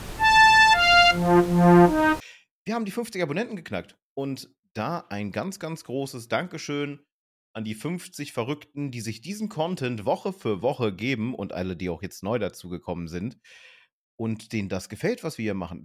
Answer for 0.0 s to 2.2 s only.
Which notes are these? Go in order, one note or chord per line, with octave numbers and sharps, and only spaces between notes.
A5
F5
F3
F3
D#4